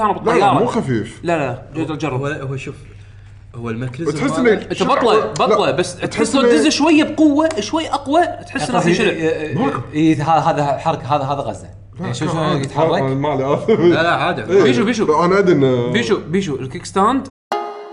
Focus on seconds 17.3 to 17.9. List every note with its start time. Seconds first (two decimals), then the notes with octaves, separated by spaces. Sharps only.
17.52 F4 G#4